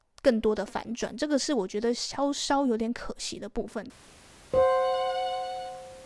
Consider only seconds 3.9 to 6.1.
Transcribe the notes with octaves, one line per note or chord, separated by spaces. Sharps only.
C5 F#5